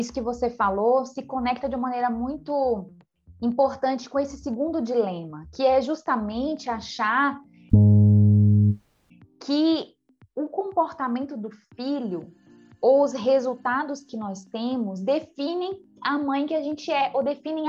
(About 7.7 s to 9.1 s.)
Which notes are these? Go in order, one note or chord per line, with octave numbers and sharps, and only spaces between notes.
G#2